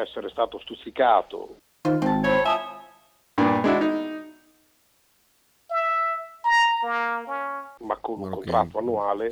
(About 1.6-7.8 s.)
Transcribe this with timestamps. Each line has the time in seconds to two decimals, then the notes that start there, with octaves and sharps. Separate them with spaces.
1.85 D#3 F4 C5
2.02 G#1 C4 A5
2.24 A3 C4 E4 C5 C#5 B5
2.45 F4 E5 G#5 A5 D#6
3.38 G2 A#2 D4
3.64 G#3 D4 E4 F#4
3.81 D#4
5.70 E5
6.45 A#5
6.83 A#3
7.27 C#4